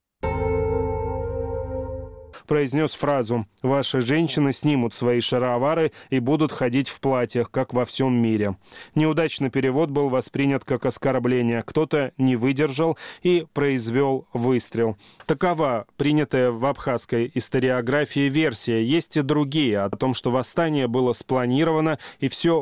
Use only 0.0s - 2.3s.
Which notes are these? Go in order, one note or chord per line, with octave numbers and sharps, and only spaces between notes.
G1 D#2 C4 A4 A#4 C5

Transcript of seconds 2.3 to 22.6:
произнес фразу «Ваши женщины снимут свои шаровары и будут ходить в платьях, как во всем мире». Неудачный перевод был воспринят как оскорбление. Кто-то не выдержал и произвел выстрел. Такова принятая в абхазской историографии версия. Есть и другие о том, что восстание было спланировано и все